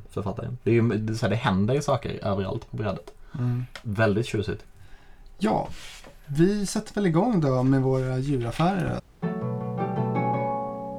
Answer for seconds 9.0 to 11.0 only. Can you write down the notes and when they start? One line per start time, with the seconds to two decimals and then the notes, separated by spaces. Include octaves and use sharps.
9.22 F#3 A3 A4
9.41 B2
9.60 B2
9.77 G3 A3 G4
9.96 B2 A3 A4
10.15 F#3 C#4 C#5
10.33 B3 C#4 C#5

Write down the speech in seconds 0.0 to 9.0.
författaren. Det, är ju, det, är så här, det händer ju saker överallt på brädet. Mm. Väldigt tjusigt. Ja, vi sätter väl igång då med våra djuraffärer